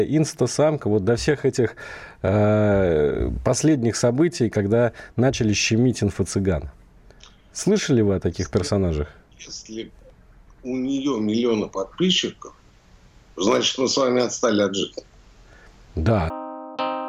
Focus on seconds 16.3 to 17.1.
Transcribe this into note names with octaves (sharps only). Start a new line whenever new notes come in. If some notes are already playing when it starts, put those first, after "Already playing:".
Already playing: C4 D#4
C4 D#4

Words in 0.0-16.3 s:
инстасамка. Вот до всех этих э, последних событий, когда начали щемить инфо-цыган. Слышали вы о таких персонажах? Если у нее миллионы подписчиков, значит, мы с вами отстали от жизни. Да,